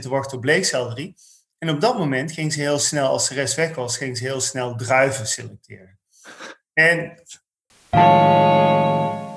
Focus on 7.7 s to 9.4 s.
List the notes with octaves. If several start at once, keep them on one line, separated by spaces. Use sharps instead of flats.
A2 D#3 F3 G#3 C#5 F5 A5